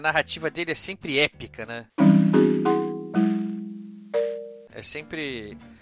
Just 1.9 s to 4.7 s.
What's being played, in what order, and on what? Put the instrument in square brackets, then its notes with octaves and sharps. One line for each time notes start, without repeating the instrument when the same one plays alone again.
[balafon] E3 F#3 G3 C4 C#4 D#4
B3 C4 D4 E4 F#4 G#4
E4 G#4 F#5 C6
F#3 G#3 E4
A#4 D5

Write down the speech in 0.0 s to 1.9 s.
A narrativa dele é sempre épica, né?